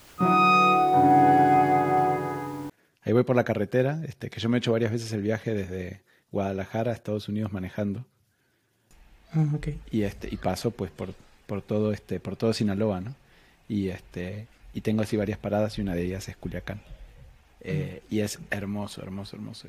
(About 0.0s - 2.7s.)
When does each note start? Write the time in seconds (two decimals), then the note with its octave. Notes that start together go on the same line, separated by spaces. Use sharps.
0.20 D3 E3 F#3 E4 F#4 F#5 D#6
0.93 G2 C#3 G#4